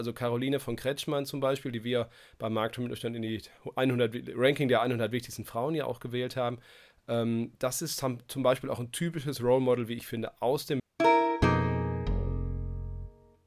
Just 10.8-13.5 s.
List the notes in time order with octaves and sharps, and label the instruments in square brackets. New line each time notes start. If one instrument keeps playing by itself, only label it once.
[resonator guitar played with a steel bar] E4 A#4
[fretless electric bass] F2 B2 [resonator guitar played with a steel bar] A#3 D#4 G#4
[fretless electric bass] F1